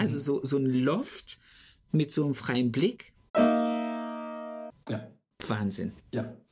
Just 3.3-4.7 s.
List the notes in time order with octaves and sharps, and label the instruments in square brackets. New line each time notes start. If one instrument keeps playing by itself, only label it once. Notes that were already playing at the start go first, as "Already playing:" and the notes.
[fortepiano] A#3 D#4 E5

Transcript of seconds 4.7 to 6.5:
Ja. Wahnsinn. Ja.